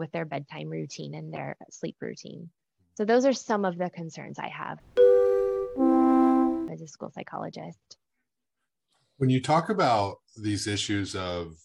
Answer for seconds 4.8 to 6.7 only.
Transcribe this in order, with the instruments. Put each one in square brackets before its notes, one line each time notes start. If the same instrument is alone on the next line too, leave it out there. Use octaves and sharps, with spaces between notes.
[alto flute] G4 [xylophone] B4
[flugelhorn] C4 [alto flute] E4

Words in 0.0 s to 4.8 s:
with their bedtime routine and their sleep routine. So those are some of the concerns I have